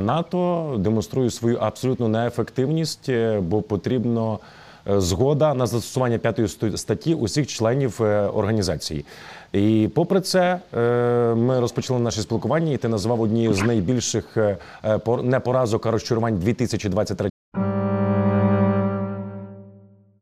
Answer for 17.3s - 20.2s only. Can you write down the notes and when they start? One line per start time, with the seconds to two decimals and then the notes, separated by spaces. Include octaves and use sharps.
17.55 G#2 G3